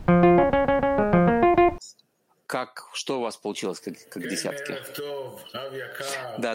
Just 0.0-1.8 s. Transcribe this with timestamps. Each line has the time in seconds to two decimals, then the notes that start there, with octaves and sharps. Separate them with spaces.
0.08 F3
0.23 F4
0.38 C#4
0.53 C#4
0.68 C#4
0.83 C#4
0.98 G#3
1.13 F3
1.28 A#3
1.43 F4
1.58 F4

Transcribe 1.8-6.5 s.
как, что у вас получилось как, как десятки? Да,